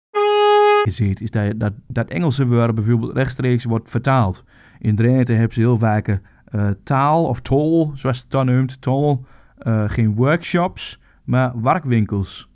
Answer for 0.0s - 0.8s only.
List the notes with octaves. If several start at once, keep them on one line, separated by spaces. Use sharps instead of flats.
G#4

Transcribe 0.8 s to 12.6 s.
ziet, is dat, dat, dat Engelse woord bijvoorbeeld rechtstreeks wordt vertaald. In Drenthe hebben ze heel vaak uh, taal of tol, zoals het dan noemt, tol. Uh, geen workshops, maar werkwinkels.